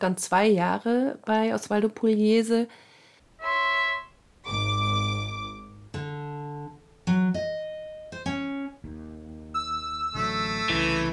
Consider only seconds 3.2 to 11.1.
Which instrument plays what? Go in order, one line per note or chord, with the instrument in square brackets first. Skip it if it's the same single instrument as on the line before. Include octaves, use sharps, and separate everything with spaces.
[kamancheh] C#5 C6 [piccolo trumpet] E5
[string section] G#1 D6
[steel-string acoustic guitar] D3
F#3
D#5
C5
C#4
[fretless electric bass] D#2
[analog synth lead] E6
[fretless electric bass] A1 D3 F#3 [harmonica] A3
[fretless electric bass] C2 C#3 [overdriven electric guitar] E3